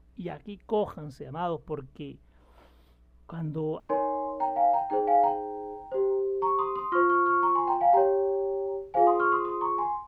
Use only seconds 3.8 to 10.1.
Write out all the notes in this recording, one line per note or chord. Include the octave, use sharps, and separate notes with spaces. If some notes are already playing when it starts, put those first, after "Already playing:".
D#4 A#4 C#5 G#5 C6
G5 A#5
F5 G#5
G5 A#5
D#4 G#4 C5 G5
F5 G#5
G5 A#5
G4 C5
A#5 C#6
C6 D#6
C6 D#6
F4 C5 C#6 F6
C#6 F6
C#6 F6
A#5 C#6
G#5 C6
G5 A#5
F5 G#5
G4 C#5 G5 A#5
F4 G#4 C5 F5 G#5
C6 D#6
C#6 F6
C6 D#6
C6 D#6
A#5 C#6
G#5 C6